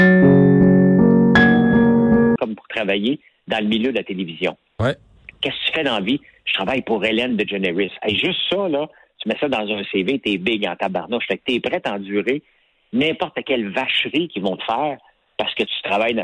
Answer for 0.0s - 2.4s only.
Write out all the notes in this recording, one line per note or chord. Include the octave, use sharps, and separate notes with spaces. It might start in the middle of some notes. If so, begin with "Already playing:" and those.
Already playing: F#3 A6
C#3
F#3
A#3
A#3 G#6
A#3
A#3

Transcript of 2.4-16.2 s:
comme pour travailler dans le milieu de la télévision. Ouais. Qu'est-ce que tu fais dans la vie? Je travaille pour Hélène DeGeneres. Hey, juste ça, là, tu mets ça dans un CV, t'es big en tabarnouche. Fait que t'es prêt à endurer n'importe quelle vacherie qu'ils vont te faire parce que tu travailles dans...